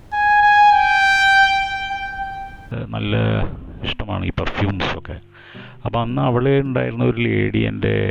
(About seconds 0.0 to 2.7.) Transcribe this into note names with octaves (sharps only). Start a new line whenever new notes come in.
G#5
G#5
G5
G5